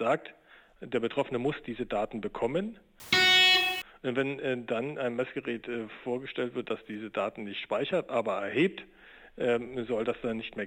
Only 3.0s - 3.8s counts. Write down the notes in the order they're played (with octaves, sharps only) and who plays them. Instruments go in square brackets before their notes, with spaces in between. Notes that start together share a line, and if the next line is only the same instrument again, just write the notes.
[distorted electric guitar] F#4